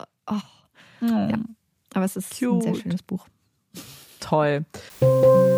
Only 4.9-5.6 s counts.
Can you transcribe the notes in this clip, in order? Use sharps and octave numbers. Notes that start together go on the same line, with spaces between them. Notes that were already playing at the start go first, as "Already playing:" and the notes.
C3 C5
C5
F#3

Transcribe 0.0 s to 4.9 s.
oh, mhm. ja. Aber es ist Cute. ein sehr schönes Buch. Toll.